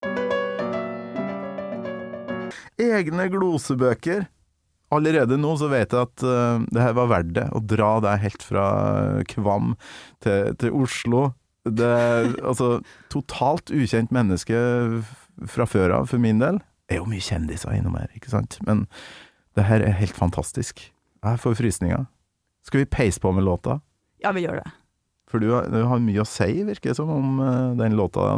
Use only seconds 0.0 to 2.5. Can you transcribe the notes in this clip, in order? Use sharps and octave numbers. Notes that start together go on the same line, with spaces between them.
B2 G3 C#5
B4
C#5
A#2 F#3 D5
E5
C#3 G3 E5
D5
C#5
D5
A#2 F#3 D5
C#5
C#5
D5
A#2 F#3 C#5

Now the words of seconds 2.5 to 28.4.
Egne glosebøker. Allerede nå så vet jeg at uh, det her var verdt det. Å dra deg helt fra Kvam til, til Oslo. Det altså totalt ukjent menneske fra før av, for min del. Det er jo mye kjendiser innom her, ikke sant? Men det her er helt fantastisk. Jeg får frysninger. Skal vi peise på med låta? Ja, vi gjør det. For du har, du har mye å si, virker det som, om eh, den låta